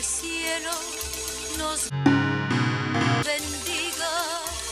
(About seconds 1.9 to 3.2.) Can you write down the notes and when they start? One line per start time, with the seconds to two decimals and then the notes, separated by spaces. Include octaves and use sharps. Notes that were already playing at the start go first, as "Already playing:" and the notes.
Already playing: F#2 C#3
2.06 G#2
2.50 B2
2.94 A#2
3.01 B2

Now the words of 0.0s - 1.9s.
cielo nos